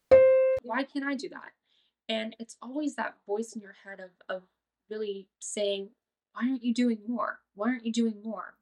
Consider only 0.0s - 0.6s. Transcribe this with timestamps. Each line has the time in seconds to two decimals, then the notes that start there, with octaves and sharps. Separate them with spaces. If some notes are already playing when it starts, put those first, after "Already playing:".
0.11 C5